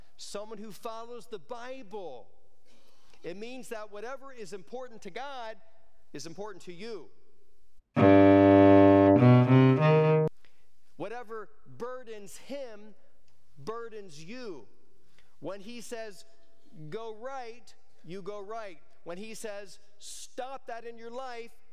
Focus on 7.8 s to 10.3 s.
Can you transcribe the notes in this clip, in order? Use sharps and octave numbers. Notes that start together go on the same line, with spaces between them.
G2
B2
C3
D#3